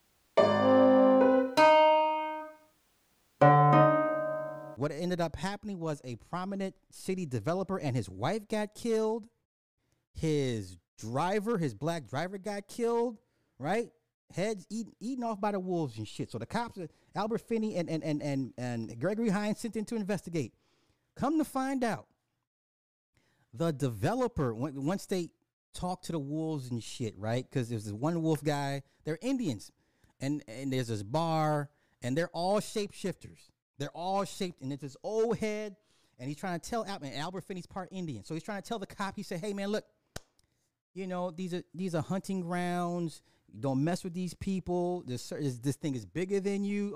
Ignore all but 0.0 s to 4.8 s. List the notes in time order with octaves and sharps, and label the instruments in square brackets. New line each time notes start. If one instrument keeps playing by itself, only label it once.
[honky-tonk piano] G#1 D5
[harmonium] C4
[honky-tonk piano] B4
[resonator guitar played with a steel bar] D#4
[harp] D3
D#4